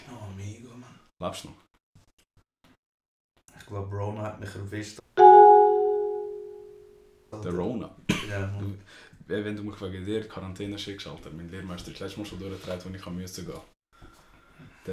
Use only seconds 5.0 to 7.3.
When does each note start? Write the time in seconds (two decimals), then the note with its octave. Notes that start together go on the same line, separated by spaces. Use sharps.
5.17 F#4 G#4 F#5 G#5